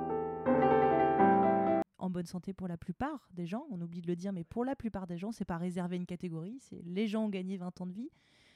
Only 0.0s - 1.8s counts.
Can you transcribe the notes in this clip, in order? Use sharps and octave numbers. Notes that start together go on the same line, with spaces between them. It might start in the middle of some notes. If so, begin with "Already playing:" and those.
Already playing: E2 E3 C4 G4
A4
E2 D3 C4 C5
A4
G4
A4
G4
E4
G4
A2 G3 C4 G4
E4
E4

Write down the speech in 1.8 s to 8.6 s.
en bonne santé pour la plupart des gens. On oublie de le dire, mais pour la plupart des gens, c'est pas réservé une catégorie. C'est les gens ont gagné 20 ans de vie.